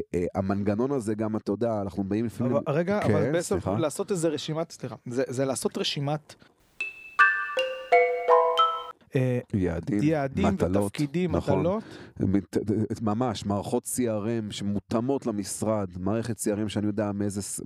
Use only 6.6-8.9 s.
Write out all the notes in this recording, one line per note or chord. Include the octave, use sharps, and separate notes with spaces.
E7
D6 F#6 G6 A6 E7
C5 F7
B4 F5 C#7
B4 E5 G#5 B5 C6
E6 G7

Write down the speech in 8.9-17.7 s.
אה, יעדים, יעדים מטלות, ותפקידים, נכון. מטלות. מת- ממש מערכות CRM שמותאמות למשרד, מערכת CRM שאני יודע מאיזה